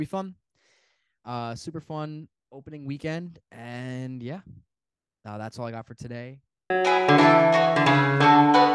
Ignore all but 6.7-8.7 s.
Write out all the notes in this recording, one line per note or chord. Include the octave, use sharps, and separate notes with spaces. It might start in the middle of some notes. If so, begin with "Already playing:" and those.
Already playing: F#3
B3 E4 G#4
D3
E3 D4 A4 E5
B3 F#4 C#5
D3
C#3 G#4 B4 E5
D3 D4 F#4 A4
B3 F#4 B4 F#5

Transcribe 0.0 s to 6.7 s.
be fun. Uh, super fun opening weekend, and yeah, uh, that's all I got for today.